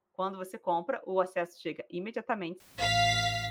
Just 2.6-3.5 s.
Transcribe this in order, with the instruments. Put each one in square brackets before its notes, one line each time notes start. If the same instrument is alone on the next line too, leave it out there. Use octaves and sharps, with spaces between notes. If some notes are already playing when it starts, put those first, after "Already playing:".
[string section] A1 F5 B6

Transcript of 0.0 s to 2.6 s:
Quando você compra, o acesso chega imediatamente.